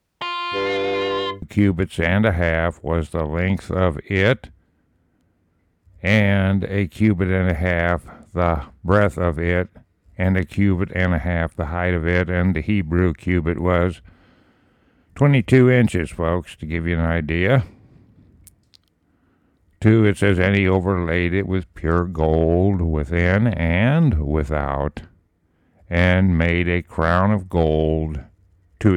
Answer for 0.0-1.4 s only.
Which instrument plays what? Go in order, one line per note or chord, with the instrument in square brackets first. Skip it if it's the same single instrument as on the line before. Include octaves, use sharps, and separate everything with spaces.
[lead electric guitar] F4
[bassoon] G2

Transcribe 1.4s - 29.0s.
cubits and a half was the length of it, and a cubit and a half the breadth of it, and a cubit and a half the height of it, and the Hebrew cubit was 22 inches, folks, to give you an idea. Two, it says, and he overlaid it with pure gold within and without, and made a crown of gold to